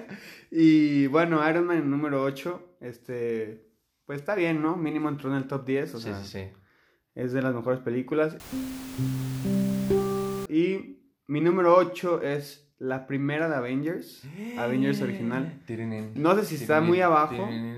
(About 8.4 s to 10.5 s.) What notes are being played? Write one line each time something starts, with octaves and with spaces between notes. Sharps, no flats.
C4
C3
G3
G4